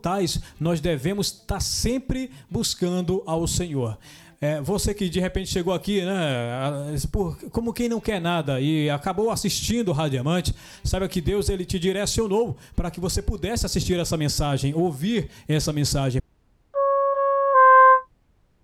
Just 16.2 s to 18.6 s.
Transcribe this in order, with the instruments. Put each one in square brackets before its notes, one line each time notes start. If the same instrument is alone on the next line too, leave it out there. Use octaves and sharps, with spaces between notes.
[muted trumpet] C#5
C#5
C5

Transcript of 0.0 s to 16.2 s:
tais, nós devemos estar sempre buscando ao Senhor. É, você que de repente chegou aqui, né, por, como quem não quer nada e acabou assistindo o Radiamante, saiba que Deus ele te direcionou para que você pudesse assistir essa mensagem, ouvir essa mensagem,